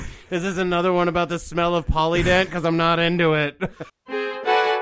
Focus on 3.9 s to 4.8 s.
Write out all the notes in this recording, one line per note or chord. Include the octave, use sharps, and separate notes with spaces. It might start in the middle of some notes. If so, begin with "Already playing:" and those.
C4 G#4 C5
F#4 A4 B4 D5 F#5 G#5